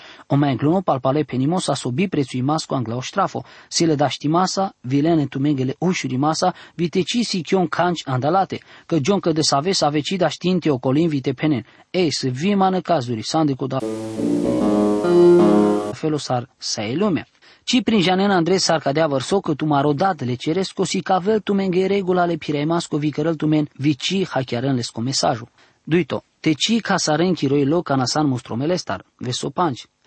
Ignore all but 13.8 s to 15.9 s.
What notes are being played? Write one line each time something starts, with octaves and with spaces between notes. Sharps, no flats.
A2
A#1
B1
G#2
F3
G#2